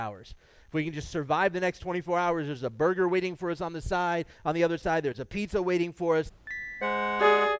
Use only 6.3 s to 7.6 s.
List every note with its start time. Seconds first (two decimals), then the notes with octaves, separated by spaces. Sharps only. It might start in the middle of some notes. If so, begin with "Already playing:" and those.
6.47 A6 B6
6.81 G#3 C5 F#5
7.21 G4 G#4 D5 D#6